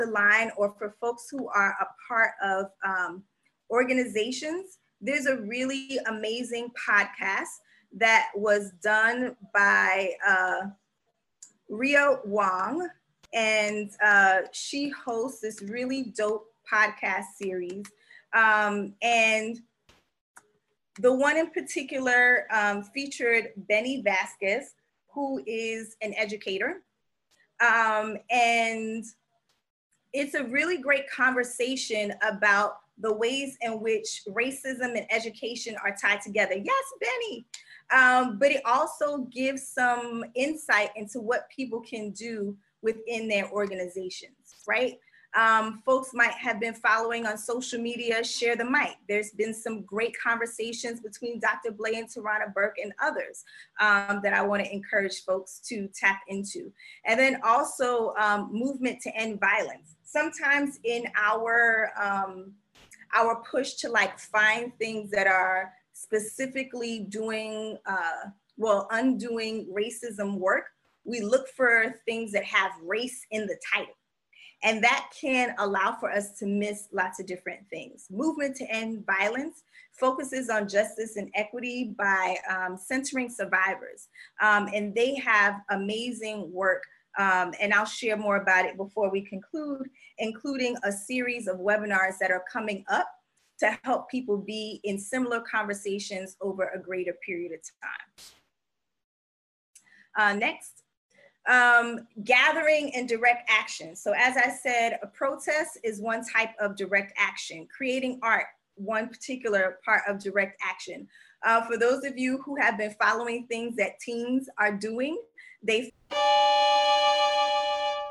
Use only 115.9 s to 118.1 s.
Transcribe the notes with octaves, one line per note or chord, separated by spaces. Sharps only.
D5 G#5